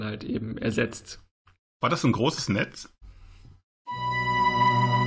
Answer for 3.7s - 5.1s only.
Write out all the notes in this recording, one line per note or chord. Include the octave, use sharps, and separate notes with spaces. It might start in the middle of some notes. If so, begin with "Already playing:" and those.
B1 B2 G3 B5